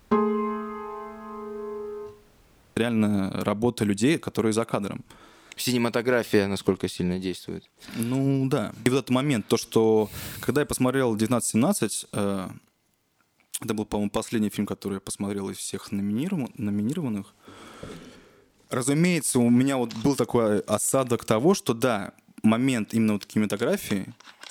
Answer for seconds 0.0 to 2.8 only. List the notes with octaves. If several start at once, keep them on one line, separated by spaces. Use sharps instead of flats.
A3 G#4 C6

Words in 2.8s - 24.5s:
реально работа людей, которые за кадром. Синематография насколько сильно действует. Ну да. И вот этот момент, то, что когда я посмотрел 1917, э, это был, по-моему, последний фильм, который я посмотрел из всех номиниров- номинированных. Разумеется, у меня вот был такой осадок того, что да, момент именно вот кинематографии